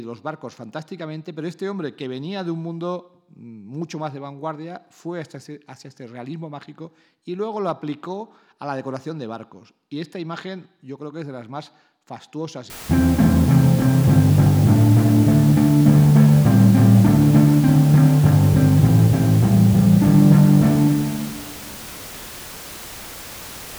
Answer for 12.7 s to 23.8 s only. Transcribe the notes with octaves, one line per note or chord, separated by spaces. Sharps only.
E2 E3 A3 C4
E2 E3 A3 C4
C3 E3 C4
C3 E3 C4
G2 D3 C4
G2 D3 C4
A2 A3 D4
A2 A3 D4
D3 A3 D4
D3 A3 D4
G2 D3 A3
G2 D3 A3
A2 G3 C4
A2 G3 C4
D3 A3 D4
D3 A3 D4
D3 C4
D3 C4
G2 D3 C4
G2 D3 C4
A2 E3 C4
A2 E3 C4
A2 E3 G3
A2 E3 G3
D3 G3 D4
D3 G3 D4
D3 A3 D4